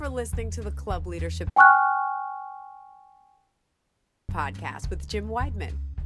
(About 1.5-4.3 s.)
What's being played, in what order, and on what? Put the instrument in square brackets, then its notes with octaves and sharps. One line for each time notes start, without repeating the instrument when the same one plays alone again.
[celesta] G5 G#5 C#6 F6 F#6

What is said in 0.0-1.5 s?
for listening to the Club Leadership